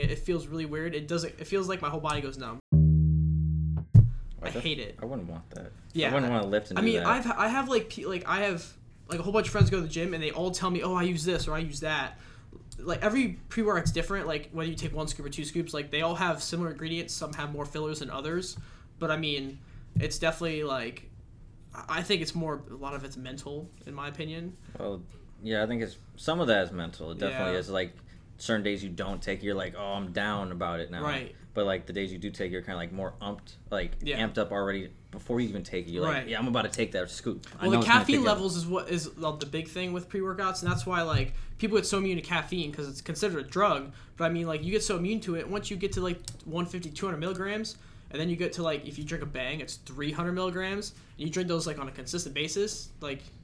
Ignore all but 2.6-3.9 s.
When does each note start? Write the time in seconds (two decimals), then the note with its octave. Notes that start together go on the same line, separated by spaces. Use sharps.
2.72 D#2 D#3